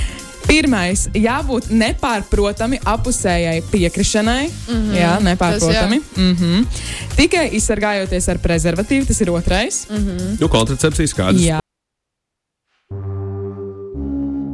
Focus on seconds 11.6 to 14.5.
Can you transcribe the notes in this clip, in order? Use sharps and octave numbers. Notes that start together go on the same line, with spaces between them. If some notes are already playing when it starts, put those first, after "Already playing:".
G2 G4
C#2 C#4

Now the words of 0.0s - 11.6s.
Pirmais, jābūt nepārprotami apusējai piekrišanai. Mm -hmm. Jā, nepārprotami. Mm -hmm. Tikai izsargājoties ar prezervatīvu, tas ir otrais. Mm -hmm. Nu, kontracepcija skaidrs, Jā.